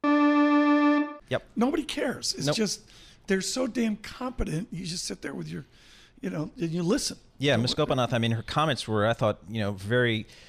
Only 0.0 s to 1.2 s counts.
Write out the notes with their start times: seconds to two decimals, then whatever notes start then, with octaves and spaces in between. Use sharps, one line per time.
0.04 D4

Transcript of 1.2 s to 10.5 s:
Yep. Nobody cares. It's Nope. just they're so damn competent. You just sit there with your, you know, and you listen. Yeah, Ms. Gopinath, I mean, her comments were, I thought, you know, very